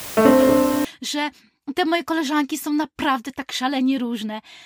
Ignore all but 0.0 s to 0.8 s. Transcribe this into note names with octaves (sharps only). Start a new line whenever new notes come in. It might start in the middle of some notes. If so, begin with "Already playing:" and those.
A3
C4 D4
D4